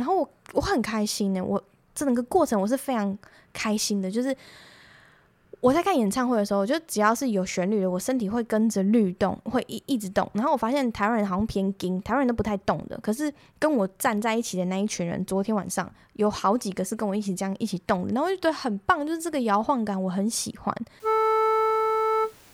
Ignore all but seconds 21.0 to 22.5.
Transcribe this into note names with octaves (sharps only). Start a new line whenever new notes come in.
A4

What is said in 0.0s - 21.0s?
然后我我很开心呢，我。整个过程我是非常开心的，就是我在看演唱会的时候，我就只要是有旋律的，我身体会跟着律动，会一一直动。然后我发现台湾人好像偏硬，台湾人都不太动的。可是跟我站在一起的那一群人，昨天晚上有好几个是跟我一起这样一起动的，然后我就觉得很棒，就是这个摇晃感我很喜欢。